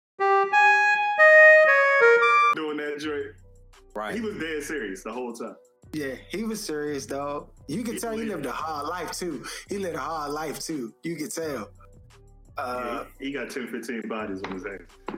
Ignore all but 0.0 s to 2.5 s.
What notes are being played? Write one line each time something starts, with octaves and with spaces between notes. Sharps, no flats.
G4
G#5
D#5
C#5
A#4
D6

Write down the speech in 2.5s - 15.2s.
doing that joint. right. He was dead serious the whole time. Yeah, he was serious, dog. You could tell he lived a hard life too. He lived a hard life too. You could tell. Uh, he, he got 10, 15 bodies on his hands